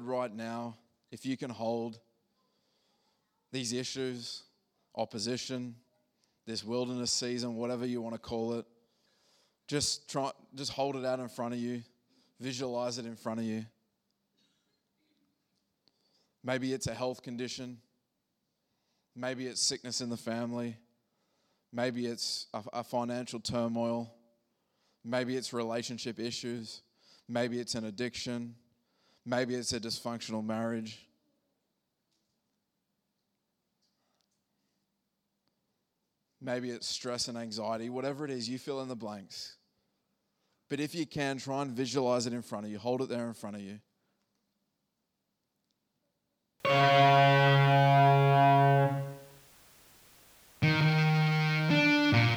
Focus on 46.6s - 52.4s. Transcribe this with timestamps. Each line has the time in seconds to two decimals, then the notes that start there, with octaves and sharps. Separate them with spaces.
46.65 C#3 C#5
50.63 D#3
50.82 D#3
51.70 D4
52.13 A#2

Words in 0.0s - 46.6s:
right now, if you can hold these issues, opposition, this wilderness season, whatever you want to call it, just try, just hold it out in front of you, visualize it in front of you. Maybe it's a health condition. Maybe it's sickness in the family. Maybe it's a, a financial turmoil. Maybe it's relationship issues. Maybe it's an addiction. Maybe it's a dysfunctional marriage. Maybe it's stress and anxiety. Whatever it is, you fill in the blanks. But if you can, try and visualize it in front of you, hold it there in front of you.